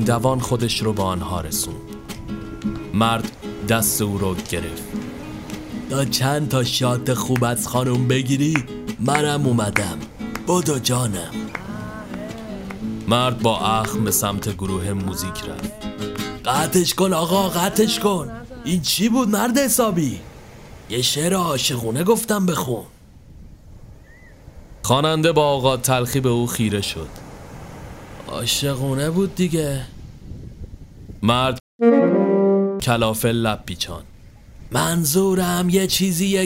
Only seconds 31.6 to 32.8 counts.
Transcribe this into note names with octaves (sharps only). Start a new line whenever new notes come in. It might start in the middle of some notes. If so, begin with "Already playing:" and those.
A#3
C#4
F3
G3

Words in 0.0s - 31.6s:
دوان خودش رو با آنها رسوند مرد دست او رو گرفت. تا چند تا شات خوب از خانم بگیری؟ منم اومدم. بودو جانم. مرد با اخم به سمت گروه موزیک رفت. قطعش کن آقا قطعش کن. این چی بود مرد حسابی؟ یه شعر عاشقونه گفتم بخون. خواننده با آقا تلخی به او خیره شد. عاشقونه بود دیگه. مرد